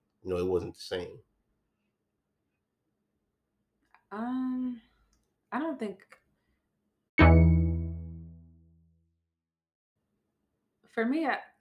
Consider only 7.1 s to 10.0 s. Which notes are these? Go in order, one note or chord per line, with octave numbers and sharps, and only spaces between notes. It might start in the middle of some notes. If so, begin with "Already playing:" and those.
E2 E3 D#4 C#7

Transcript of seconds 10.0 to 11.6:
for me, I,